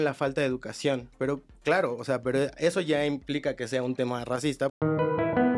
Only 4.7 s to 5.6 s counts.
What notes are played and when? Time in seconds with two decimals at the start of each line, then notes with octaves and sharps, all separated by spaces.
4.82 D#3
4.99 B4
5.19 E4
5.37 B3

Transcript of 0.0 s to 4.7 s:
la falta de educación, pero claro, o sea, pero eso ya implica que sea un tema racista